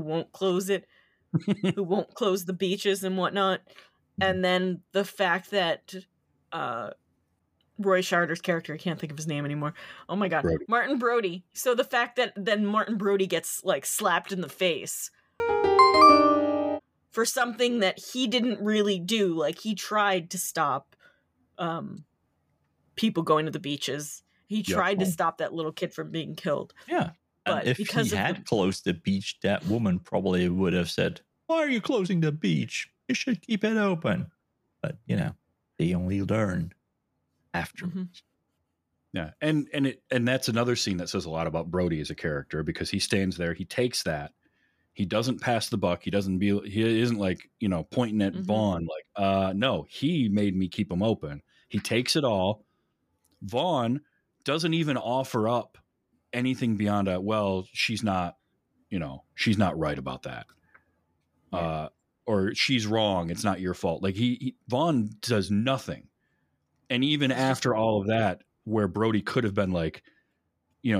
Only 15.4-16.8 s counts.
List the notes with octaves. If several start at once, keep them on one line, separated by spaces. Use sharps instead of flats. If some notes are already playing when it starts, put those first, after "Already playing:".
Already playing: A#4
G#4
G4
C6
D#4 C6
D6
D4